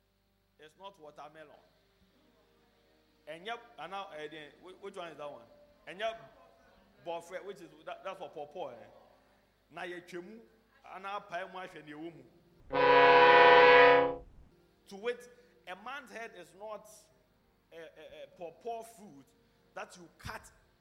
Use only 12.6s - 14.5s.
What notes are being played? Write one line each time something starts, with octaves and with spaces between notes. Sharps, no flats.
F2 C#3 B4